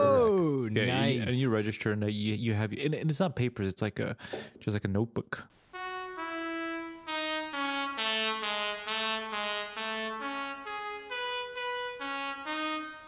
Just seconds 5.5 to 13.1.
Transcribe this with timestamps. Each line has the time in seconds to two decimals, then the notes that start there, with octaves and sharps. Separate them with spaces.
5.74 F#4
6.18 E4
7.07 D#4
7.53 C#4
7.98 A3
8.43 G#3
8.87 A3
9.32 G#3
9.76 A3
10.21 C#4
10.66 G#4
11.11 B4
11.56 B4
12.00 C#4
12.46 D#4